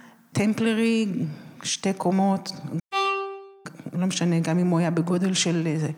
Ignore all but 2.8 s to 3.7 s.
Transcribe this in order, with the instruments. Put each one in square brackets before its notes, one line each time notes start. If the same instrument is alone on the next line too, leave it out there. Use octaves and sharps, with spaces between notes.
[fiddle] G4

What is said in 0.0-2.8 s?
טמפלרי, שתי קומות,